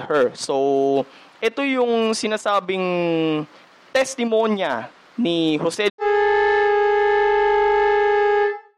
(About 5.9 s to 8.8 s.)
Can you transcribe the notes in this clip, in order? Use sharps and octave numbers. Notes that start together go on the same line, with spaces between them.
G#4 A4 A5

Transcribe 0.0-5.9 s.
her. So, ito yung sinasabing testimonya ni Jose